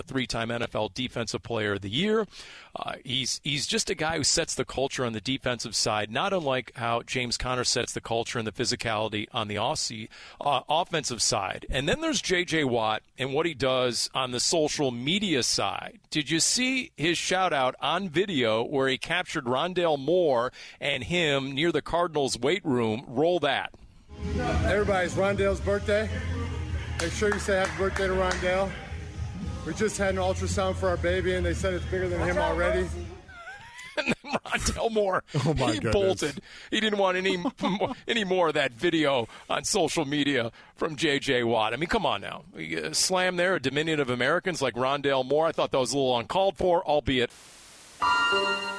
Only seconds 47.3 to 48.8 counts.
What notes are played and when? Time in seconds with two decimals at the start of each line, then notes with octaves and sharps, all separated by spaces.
48.02 A#5 B5 D6 F6
48.32 G3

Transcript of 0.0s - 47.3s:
a three-time NFL Defensive Player of the Year. Uh, he's he's just a guy who sets the culture on the defensive side, not unlike how James Conner sets the culture and the physicality on the uh, offensive side. And then there's J.J. Watt and what he does on the social media side. Did you see his shout out on video where he captured Rondale Moore and him near the Cardinals weight room? Roll that. Everybody's Rondale's birthday. Make sure you say happy birthday to Rondale. We just had an ultrasound for our baby, and they said it's bigger than him already. And then Rondale Moore, oh my he goodness. bolted. He didn't want any any more of that video on social media from J.J. Watt. I mean, come on now, uh, slam there a of Americans like Rondale Moore. I thought that was a little uncalled for, albeit